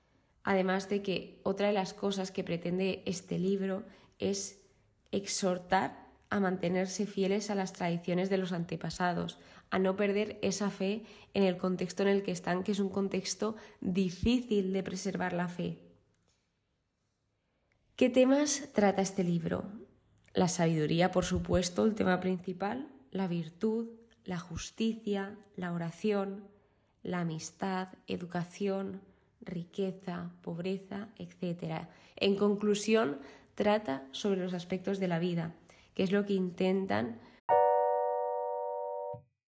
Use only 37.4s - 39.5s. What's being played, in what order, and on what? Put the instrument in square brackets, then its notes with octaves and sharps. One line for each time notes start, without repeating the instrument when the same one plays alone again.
[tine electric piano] B4 D5 F#5 A#5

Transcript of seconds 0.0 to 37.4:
Además de que otra de las cosas que pretende este libro es exhortar a mantenerse fieles a las tradiciones de los antepasados, a no perder esa fe en el contexto en el que están, que es un contexto difícil de preservar la fe. ¿Qué temas trata este libro? La sabiduría, por supuesto, el tema principal, la virtud, la justicia, la oración, la amistad, educación, riqueza, pobreza, etc. En conclusión, trata sobre los aspectos de la vida, que es lo que intentan